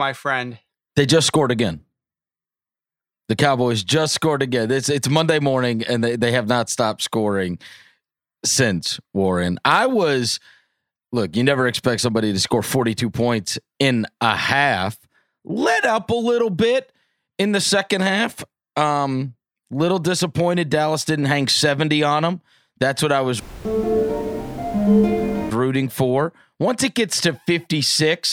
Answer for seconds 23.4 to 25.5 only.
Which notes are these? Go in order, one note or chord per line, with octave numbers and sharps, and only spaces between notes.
A3
F4
D4
A#4
D#4
C3
F5
G#3
A4
F4
E2
D#4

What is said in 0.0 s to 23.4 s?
my friend. They just scored again. The Cowboys just scored again. It's it's Monday morning and they, they have not stopped scoring since Warren. I was look, you never expect somebody to score 42 points in a half. Let up a little bit in the second half. Um little disappointed Dallas didn't hang 70 on them. That's what I was